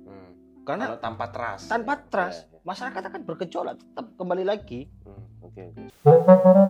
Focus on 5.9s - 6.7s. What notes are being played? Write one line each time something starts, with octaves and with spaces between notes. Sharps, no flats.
D3
E3
F#3
F#3
G3